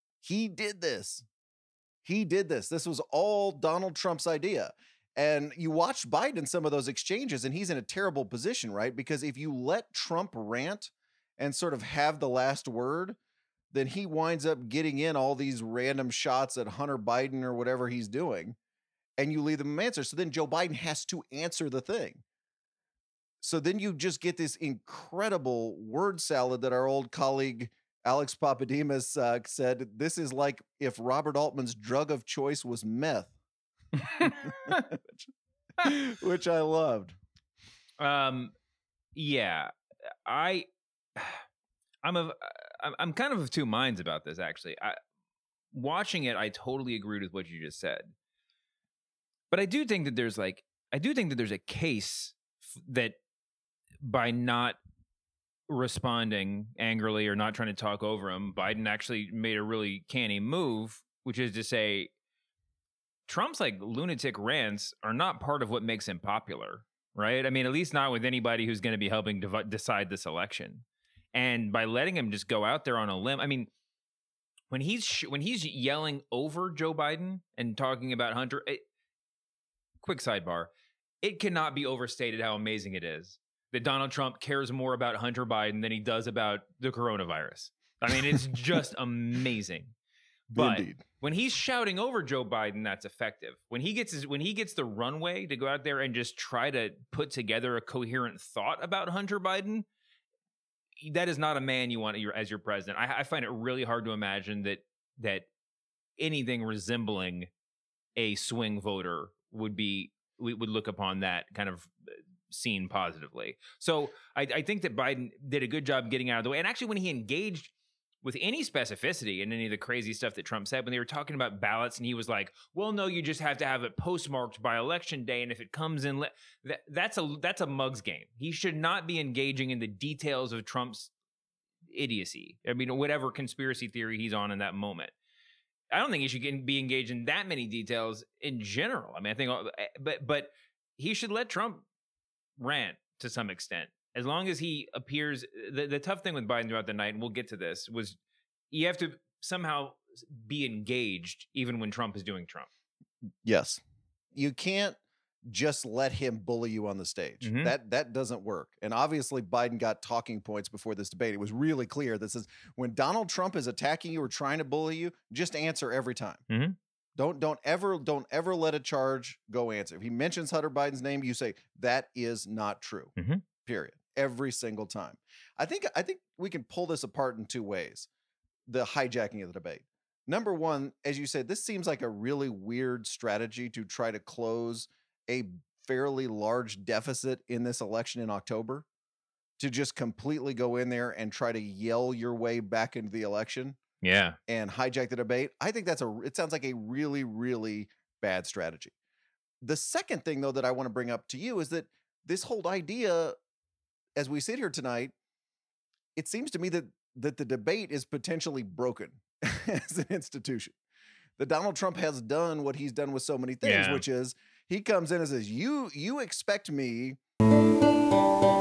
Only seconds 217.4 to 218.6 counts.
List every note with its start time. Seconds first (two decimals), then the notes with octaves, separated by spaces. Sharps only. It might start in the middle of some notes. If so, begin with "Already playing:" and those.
Already playing: A2
217.51 D4
217.82 D4
218.11 G3
218.42 G3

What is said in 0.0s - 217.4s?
he did this. He did this. This was all Donald Trump's idea. And you watch Biden some of those exchanges, and he's in a terrible position, right? Because if you let Trump rant and sort of have the last word, then he winds up getting in all these random shots at Hunter Biden or whatever he's doing, and you leave them answer. So then Joe Biden has to answer the thing. So then you just get this incredible word salad that our old colleague Alex Pappademas uh, said. This is like if Robert Altman's drug of choice was meth, which, which I loved. Um, yeah, I, I'm of, I'm, I'm kind of of two minds about this. Actually, I, watching it, I totally agreed with what you just said, but I do think that there's like, I do think that there's a case f- that by not responding angrily or not trying to talk over him, Biden actually made a really canny move, which is to say, Trump's like lunatic rants are not part of what makes him popular right? I mean, at least not with anybody who's going to be helping dev- decide this election. And by letting him just go out there on a limb, I mean, when he's sh- when he's yelling over Joe Biden and talking about Hunter, it, quick sidebar, it cannot be overstated how amazing it is that Donald Trump cares more about Hunter Biden than he does about the coronavirus. I mean, it's just amazing. But Indeed. when he's shouting over Joe Biden, that's effective. When he gets his, when he gets the runway to go out there and just try to put together a coherent thought about Hunter Biden, that is not a man you want as your president. I, I find it really hard to imagine that that anything resembling a swing voter would be we would look upon that kind of uh, scene positively. So I, I think that Biden did a good job getting out of the way. And actually, when he engaged with any specificity in any of the crazy stuff that Trump said when they were talking about ballots, and he was like, "Well, no, you just have to have it postmarked by election day, and if it comes in, le-, that, that's a that's a mug's game. He should not be engaging in the details of Trump's idiocy. I mean, whatever conspiracy theory he's on in that moment." I don't think he should be engaged in that many details in general. I mean, I think, eh, but but he should let Trump rant to some extent, as long as he appears. The, the tough thing with Biden throughout the night, and we'll get to this, was you have to somehow be engaged even when Trump is doing Trump. Yes. You can't just let him bully you on the stage. Mhm. That that doesn't work. And obviously Biden got talking points before this debate. It was really clear this is when Donald Trump is attacking you or trying to bully you, just answer every time. Mhm. Don't don't ever don't ever let a charge go answer. If he mentions Hunter Biden's name, you say that is not true. Mhm. Period. Every single time. I think I think we can pull this apart in two ways. The hijacking of the debate. Number one, as you said, this seems like a really weird strategy to try to close a fairly large deficit in this election in October. To just completely go in there and try to yell your way back into the election Yeah. and hijack the debate. I think that's a it sounds like a really really bad strategy. The second thing though that I want to bring up to you is that this whole idea as we sit here tonight it seems to me that that the debate is potentially broken as an institution. That Donald Trump has done what he's done with so many things Yeah. which is he comes in and says you you expect me